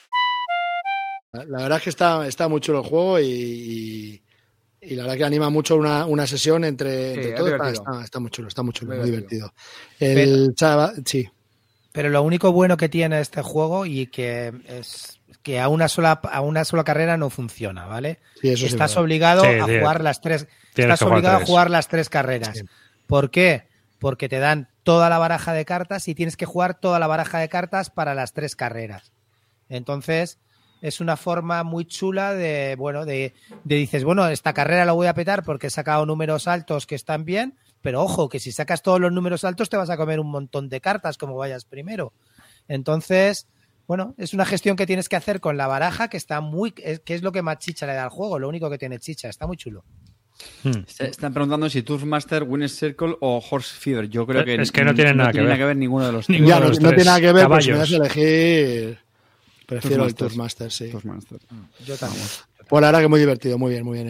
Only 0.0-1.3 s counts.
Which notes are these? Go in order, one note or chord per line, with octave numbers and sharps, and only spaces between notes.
B5
F5
G5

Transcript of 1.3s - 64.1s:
La, la verdad es que está, está muy chulo el juego y, y, y la verdad que anima mucho una, una sesión entre, Sí, todos. Está, divertido. está- está muy chulo, está muy chulo, Muy muy divertido. divertido. El chaval, sí. Pero lo único bueno que tiene este juego y que es que a una sola a una sola carrera no funciona, ¿vale? Sí, eso sí es Estás verdad. obligado Sí, a sí. jugar las tres. Tienes Estás obligado tres. a jugar las tres carreras. Sí. ¿Por qué? Porque te dan toda la baraja de cartas y tienes que jugar toda la baraja de cartas para las tres carreras. Entonces, es una forma muy chula de, bueno, de, dices, bueno, esta carrera la voy a petar porque he sacado números altos que están bien, pero ojo, que si sacas todos los números altos te vas a comer un montón de cartas como vayas primero. Entonces, bueno, es una gestión que tienes que hacer con la baraja que está muy, que es lo que más chicha le da al juego, lo único que tiene chicha, está muy chulo. Hmm. Se- Están preguntando si Turfmaster, Winner's Circle o Horse Fever. Yo creo que Es que no tienen nada que tiene ver. ninguno de los tres. Ninguno Ya, de no, los no tres tiene nada que ver, pero si me das a elegir, prefiero el. Toastmaster, sí. Toastmaster. Yo también. Pues la verdad que muy divertido, muy bien, muy bien.